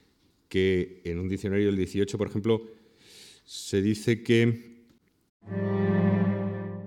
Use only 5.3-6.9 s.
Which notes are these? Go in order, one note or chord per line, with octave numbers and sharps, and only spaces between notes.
G#2 F3 G3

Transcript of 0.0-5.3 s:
que en un diccionario del 18, por ejemplo, se dice que